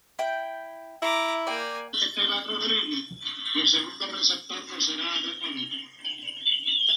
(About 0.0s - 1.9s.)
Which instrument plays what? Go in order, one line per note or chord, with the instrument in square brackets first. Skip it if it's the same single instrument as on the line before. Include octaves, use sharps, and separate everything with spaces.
[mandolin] E4 G5
[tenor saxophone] E4 [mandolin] E5 [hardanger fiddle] A#5 D6
[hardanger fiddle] A#3 G#5 [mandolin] D5 G5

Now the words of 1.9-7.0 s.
es que Esteban Rodríguez, y el segundo receptor, no será de Molina.